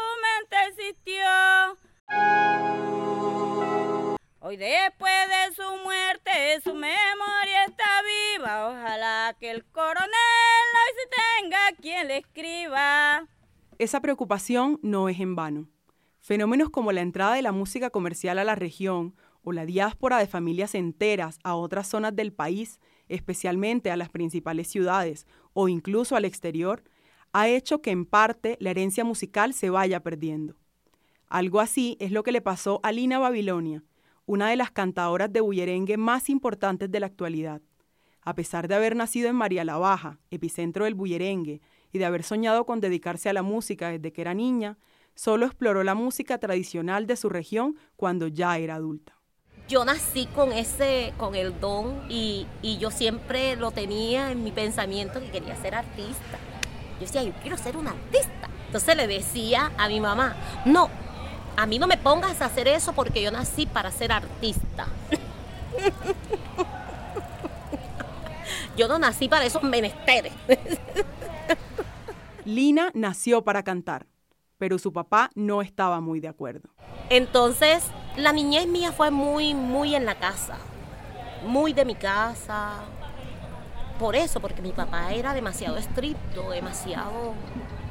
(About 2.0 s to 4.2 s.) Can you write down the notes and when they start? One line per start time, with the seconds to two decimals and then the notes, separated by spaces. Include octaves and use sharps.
2.10 C3 E3 G#3 F#5 G#5
3.59 E5 F#5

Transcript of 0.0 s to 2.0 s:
mente existió.